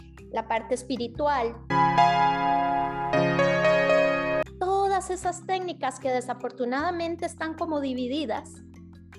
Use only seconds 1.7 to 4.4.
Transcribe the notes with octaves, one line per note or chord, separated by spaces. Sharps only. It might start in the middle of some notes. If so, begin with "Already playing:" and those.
Already playing: C#3 F3 G#5 B5
F5 G#5
C#3 F3 D#5
C#5
D#5
D#5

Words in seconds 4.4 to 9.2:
todas esas técnicas que desafortunadamente están como divididas,